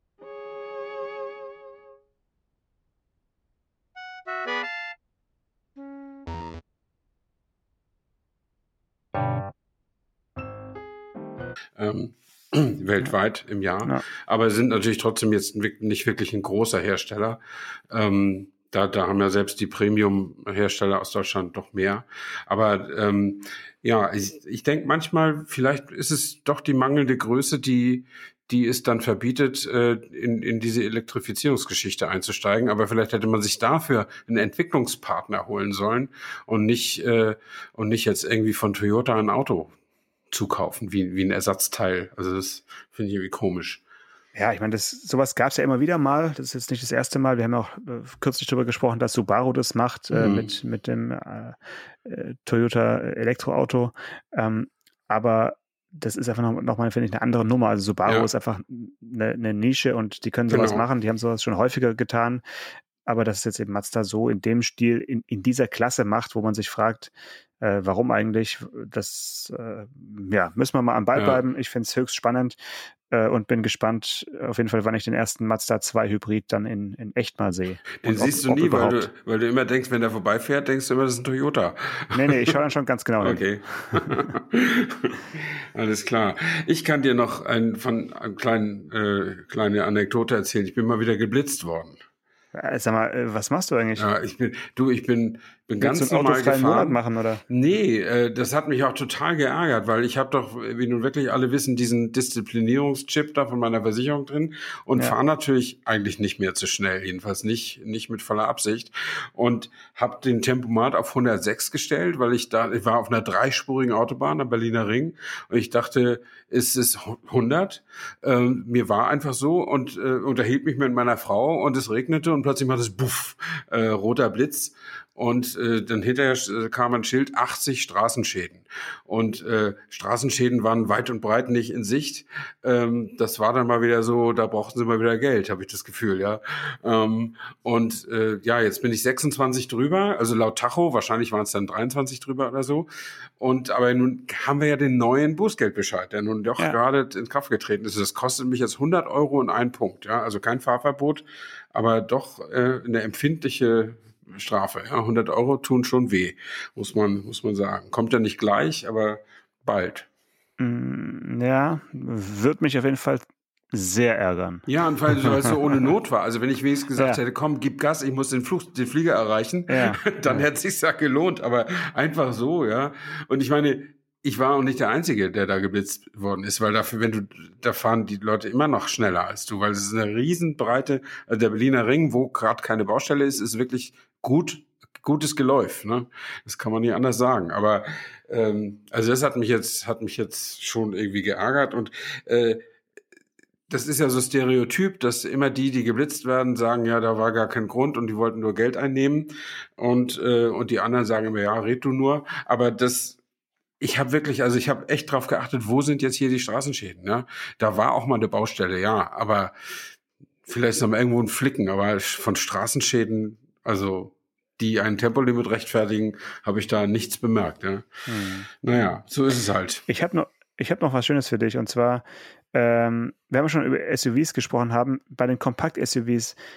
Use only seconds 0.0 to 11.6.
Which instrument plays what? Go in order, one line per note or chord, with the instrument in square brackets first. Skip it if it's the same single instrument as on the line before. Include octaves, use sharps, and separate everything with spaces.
[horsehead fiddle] G#4 C#5
[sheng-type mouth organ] F#5
F#4 E5
B3 G#4 B4 D5 G#5 B5
F5 A5
[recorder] C#4
[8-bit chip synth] E2 [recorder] A#5
[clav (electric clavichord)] G2 G3 [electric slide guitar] B2 D3 C#5
[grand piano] G#1 C4 E6 E7
G#4
D#3 G3 A3 C4
B1 F3 B3 C5 F#6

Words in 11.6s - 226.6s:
Ähm, weltweit im Jahr. Ja. Aber sind natürlich trotzdem jetzt nicht wirklich ein großer Hersteller. Ähm, da, da haben ja selbst die Premium-Hersteller aus Deutschland doch mehr. Aber ähm, ja, ich, ich denke manchmal, vielleicht ist es doch die mangelnde Größe, die, die es dann verbietet, äh, in, in diese Elektrifizierungsgeschichte einzusteigen. Aber vielleicht hätte man sich dafür einen Entwicklungspartner holen sollen und nicht, äh, und nicht jetzt irgendwie von Toyota ein Auto zukaufen, wie, wie ein Ersatzteil. Also das finde ich irgendwie komisch. Ja, ich meine, das, sowas gab es ja immer wieder mal. Das ist jetzt nicht das erste Mal. Wir haben auch äh, kürzlich darüber gesprochen, dass Subaru das macht äh, mhm. mit, mit dem äh, äh Toyota Elektroauto. Ähm, aber das ist einfach noch, noch mal, finde ich, eine andere Nummer. Also Subaru ja. ist einfach eine, eine, Nische und die können sowas genau. machen. Die haben sowas schon häufiger getan. Aber dass es jetzt eben Mazda so in dem Stil, in, in dieser Klasse macht, wo man sich fragt, äh, warum eigentlich, das äh, ja, müssen wir mal am Ball ja. bleiben. Ich finde es höchst spannend äh, und bin gespannt auf jeden Fall, wann ich den ersten Mazda 2 Hybrid dann in, in echt mal sehe. Den siehst ob, du nie, weil du, weil du immer denkst, wenn der vorbeifährt, denkst du immer, das ist ein Toyota. Nee, nee, ich schaue dann schon ganz genau hin. Okay. Alles klar. Ich kann dir noch ein, von einem kleinen, äh, kleine Anekdote erzählen. Ich bin mal wieder geblitzt worden. Äh, sag mal, äh, was machst du eigentlich? Ja, ich bin, du, ich bin, bin ganz du normal autofreien gefahren. Monat machen, oder? Nee, äh, das hat mich auch total geärgert, weil ich habe doch, wie nun wirklich alle wissen, diesen Disziplinierungschip da von meiner Versicherung drin und ja. fahre natürlich eigentlich nicht mehr zu schnell, jedenfalls nicht nicht mit voller Absicht und habe den Tempomat auf 106 gestellt, weil ich da ich war auf einer dreispurigen Autobahn am Berliner Ring und ich dachte, es ist 100. Ähm, mir war einfach so und äh, unterhielt mich mit meiner Frau und es regnete und plötzlich macht es buff, äh, roter Blitz und äh, dann hinterher äh, kam ein Schild 80 Straßenschäden. Und äh, Straßenschäden waren weit und breit nicht in Sicht. Ähm, das war dann mal wieder so, da brauchten sie mal wieder Geld, habe ich das Gefühl, ja. Ähm, und äh, ja, jetzt bin ich 26 drüber, also laut Tacho, wahrscheinlich waren es dann 23 drüber oder so. Und aber nun haben wir ja den neuen Bußgeldbescheid, der nun doch ja. gerade in Kraft getreten ist. Das kostet mich jetzt 100 Euro und ein Punkt, ja. Also kein Fahrverbot, aber doch äh, eine empfindliche Strafe. Ja, 100 Euro tun schon weh, muss man, muss man sagen. Kommt ja nicht gleich, aber bald. Mm, ja, wird mich auf jeden Fall sehr ärgern. Ja, und weil, es so ohne Not war. Also wenn ich wenigstens gesagt ja. hätte, komm, gib Gas, ich muss den, Flug, den Flieger erreichen, ja. dann ja. hätte es sich ja gelohnt. Aber einfach so, ja. Und ich meine, ich war auch nicht der Einzige, der da geblitzt worden ist, weil dafür, wenn du, da fahren die Leute immer noch schneller als du, weil es ist eine Riesenbreite, also der Berliner Ring, wo gerade keine Baustelle ist, ist wirklich gut, gutes Geläuf, ne? Das kann man nicht anders sagen. Aber ähm, also das hat mich jetzt, hat mich jetzt schon irgendwie geärgert und äh, das ist ja so Stereotyp, dass immer die, die geblitzt werden, sagen, ja, da war gar kein Grund und die wollten nur Geld einnehmen und äh, und die anderen sagen immer, ja, red du nur. Aber das ich habe wirklich, also ich habe echt drauf geachtet, wo sind jetzt hier die Straßenschäden. Ja? Da war auch mal eine Baustelle, ja, aber vielleicht ist noch mal irgendwo ein Flicken, aber von Straßenschäden, also die ein Tempolimit rechtfertigen, habe ich da nichts bemerkt. Ja? Hm. Naja, so ist es halt. Ich habe noch, ich habe noch was Schönes für dich und zwar, ähm, wir haben schon über SUVs gesprochen haben. Bei den Kompakt-SUVs